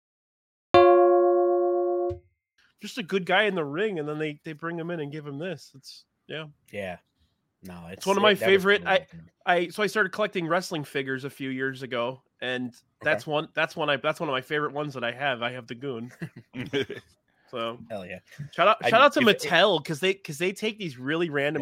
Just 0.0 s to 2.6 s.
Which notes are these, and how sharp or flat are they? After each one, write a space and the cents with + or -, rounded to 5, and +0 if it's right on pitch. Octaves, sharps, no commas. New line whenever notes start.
F4 +20 C#5 +0 F5 +0